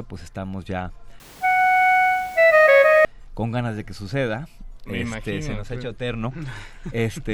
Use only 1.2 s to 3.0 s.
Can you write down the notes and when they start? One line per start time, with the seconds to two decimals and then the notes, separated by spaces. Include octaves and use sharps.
1.43 F#5
2.37 E5
2.52 D#5
2.68 C#5
2.84 D#5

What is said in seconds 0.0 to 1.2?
pues estamos ya